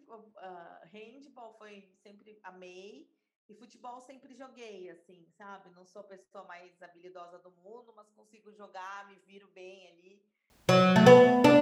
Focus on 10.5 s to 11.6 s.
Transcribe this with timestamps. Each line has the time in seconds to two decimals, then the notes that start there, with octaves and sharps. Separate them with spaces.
10.69 F#3
10.96 A3
11.06 B3
11.44 D4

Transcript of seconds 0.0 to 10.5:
Uh, handball foi sempre amei. E futebol sempre joguei, assim, sabe? Não sou a pessoa mais habilidosa do mundo, mas consigo jogar, me viro bem ali.